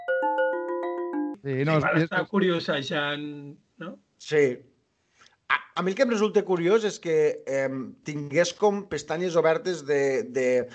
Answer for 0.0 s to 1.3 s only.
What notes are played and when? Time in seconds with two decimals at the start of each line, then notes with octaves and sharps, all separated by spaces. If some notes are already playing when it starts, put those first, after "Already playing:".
Already playing: F5
0.08 C5
0.22 D#4
0.38 C5
0.53 F4
0.69 F4
0.83 F4 F5
0.98 F4
1.13 D4